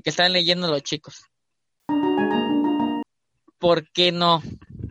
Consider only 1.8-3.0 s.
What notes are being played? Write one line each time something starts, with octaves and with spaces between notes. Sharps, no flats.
D4 A#5
F#4 A#5
G#3 G#5
A#3 A#5
D4
F4 A#5
A#3 A#5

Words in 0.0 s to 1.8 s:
que están leyendo los chicos.